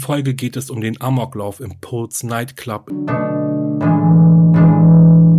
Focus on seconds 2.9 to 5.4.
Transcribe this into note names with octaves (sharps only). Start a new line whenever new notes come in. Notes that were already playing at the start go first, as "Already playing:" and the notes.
Already playing: D3 F#3
B2 A3 D4
A2 E3 G#3 D4
A2 E3 G#3 D4